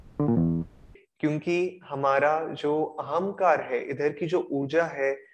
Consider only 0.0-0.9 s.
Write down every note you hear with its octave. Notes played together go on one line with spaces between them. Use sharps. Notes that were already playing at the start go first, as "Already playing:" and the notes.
D3
A#2
E2